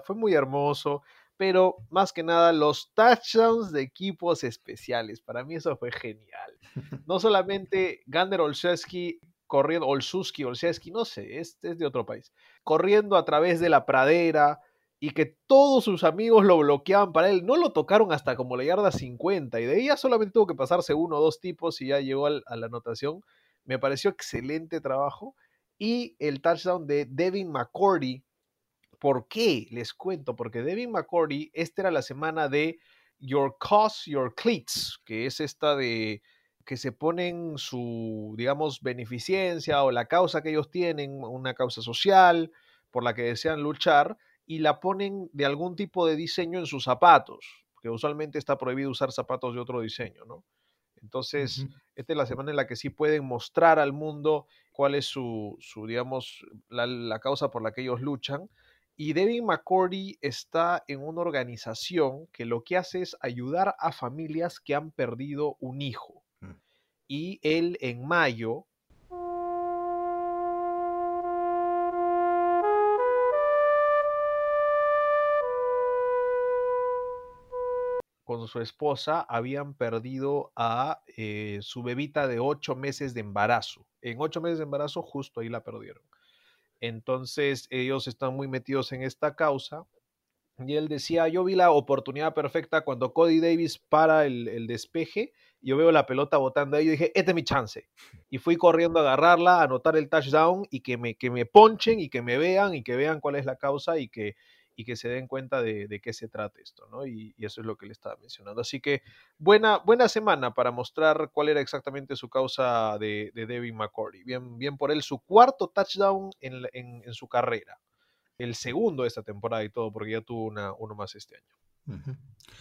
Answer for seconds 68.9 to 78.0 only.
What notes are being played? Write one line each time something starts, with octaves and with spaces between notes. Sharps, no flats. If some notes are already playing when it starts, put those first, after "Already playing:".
F4
F4
F4
G#4
B4
D5
D5
B4
B4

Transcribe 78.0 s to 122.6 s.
con su esposa, habían perdido a eh, su bebita de ocho meses de embarazo. En ocho meses de embarazo justo ahí la perdieron. Entonces ellos están muy metidos en esta causa. Y él decía, yo vi la oportunidad perfecta cuando Cody Davis para el, el despeje, yo veo la pelota botando ahí, yo dije, este es mi chance. Y fui corriendo a agarrarla, a anotar el touchdown y que me, que me ponchen y que me vean y que vean cuál es la causa y que, y que se den cuenta de, de qué se trata esto, ¿no? Y, y eso es lo que le estaba mencionando. Así que buena, buena semana para mostrar cuál era exactamente su causa de, de Devin McCourty. Bien, bien por él, su cuarto touchdown en, en su carrera. El segundo de esta temporada y todo, porque ya tuvo una, uno más este año.